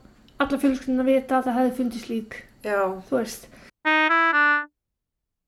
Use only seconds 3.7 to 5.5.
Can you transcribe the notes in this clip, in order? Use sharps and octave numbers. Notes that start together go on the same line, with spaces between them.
D#4
E4
D4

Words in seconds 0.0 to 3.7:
alla fjölskylduna vita að það hefði fundist lík. Já, þú veist